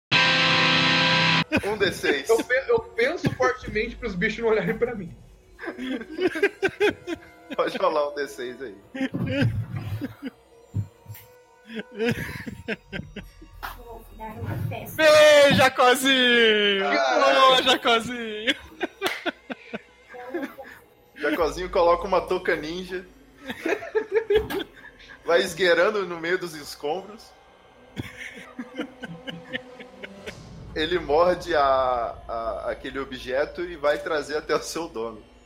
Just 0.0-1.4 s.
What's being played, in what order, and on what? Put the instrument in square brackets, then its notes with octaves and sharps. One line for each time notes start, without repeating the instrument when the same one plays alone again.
[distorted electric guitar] E3 C4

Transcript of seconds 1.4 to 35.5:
Um D6. Eu, eu penso fortemente para os bichos não olharem para mim. Pode rolar um D6 aí. Vem, Jacozinho! Boa, Jacozinho! Jacozinho coloca uma touca ninja. Vai esgueirando no meio dos escombros. Ele morde a, a- aquele objeto e vai trazer até o seu dono.